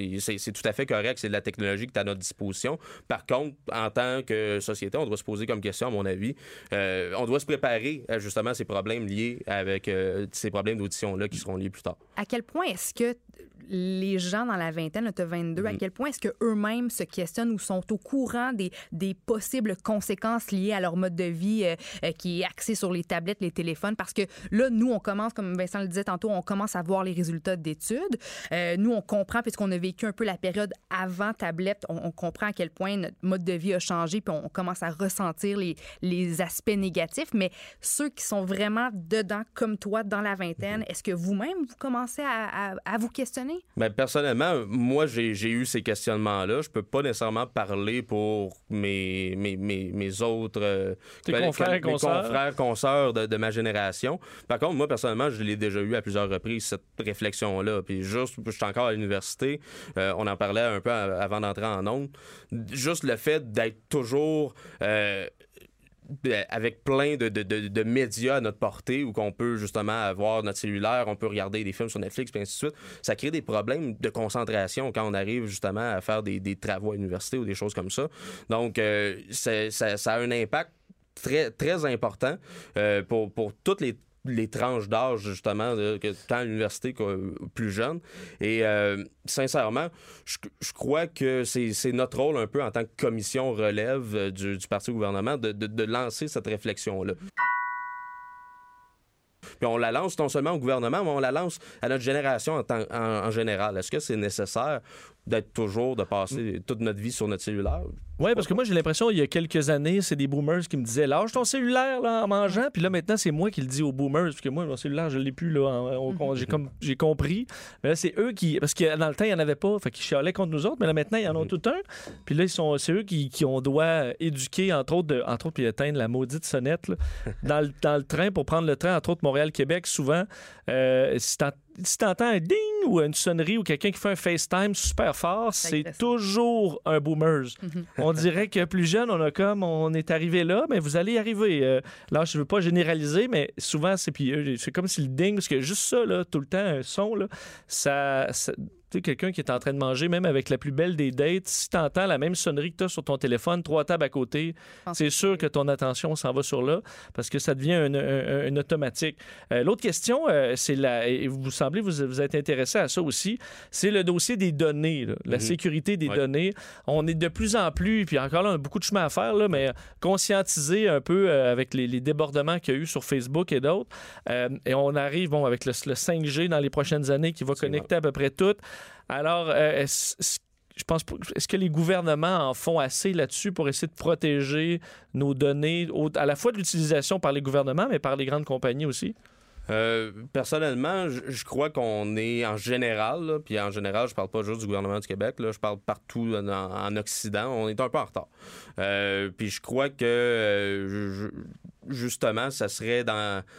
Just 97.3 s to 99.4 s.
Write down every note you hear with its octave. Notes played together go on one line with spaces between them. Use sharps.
B5 C#6 F#6 A#6 B6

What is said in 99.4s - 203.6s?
puis on la lance non seulement au gouvernement mais on la lance à notre génération en, en, en général est-ce que c'est nécessaire d'être toujours de passer toute notre vie sur notre cellulaire? Oui, parce que moi, j'ai l'impression, il y a quelques années, c'est des boomers qui me disaient lâche ton cellulaire là, en mangeant. Puis là, maintenant, c'est moi qui le dis aux boomers. Parce que moi, mon cellulaire, je l'ai plus. là. Mhm. on- J'ai compris. Mais là, c'est eux qui. Parce que dans le temps, il n'y en avait pas. Fait qu'ils chialaient contre nous autres. Mais là, maintenant, ils en ont Mhm. tout un. Puis là, ils sont, c'est eux qui, qui on doit éduquer, entre autres, de, entre autres, puis éteindre la maudite sonnette là. dans, le, dans le train pour prendre le train, entre autres, Montréal-Québec. Souvent, euh, si si t'entends un ding ou une sonnerie ou quelqu'un qui fait un FaceTime super fort, c'est toujours un boomers. On dirait que plus jeune, on a comme on est arrivé là, mais vous allez y arriver. Euh, là, je veux pas généraliser, mais souvent c'est puis euh, c'est comme si le ding parce que juste ça là, tout le temps un son là, ça, sais, quelqu'un qui est en train de manger, même avec la plus belle des dates, si tu entends la même sonnerie que tu as sur ton téléphone, trois tables à côté, c'est sûr que ton attention s'en va sur là parce que ça devient un, un- un automatique. Euh, L'autre question, euh, c'est la. Et vous semblez vous, vous êtes intéressé à ça aussi, c'est le dossier des données, là, la Mhm. sécurité des Ouais. données. On est de plus en plus, puis encore là, on a beaucoup de chemin à faire, là, mais conscientiser un peu euh, avec les, les débordements qu'il y a eu sur Facebook et d'autres. Euh, et on arrive, bon, avec le, le 5G dans les prochaines années qui va connecter à peu près tout. Alors, euh, est-ce- que les gouvernements en font assez là-dessus pour essayer de protéger nos données, à la fois de l'utilisation par les gouvernements, mais par les grandes compagnies aussi? Euh, personnellement, je, crois qu'on est en général, puis en général, je parle pas juste du gouvernement du Québec, je parle partout en, en Occident, on est un peu en retard. Euh, puis je crois que justement, ça serait dans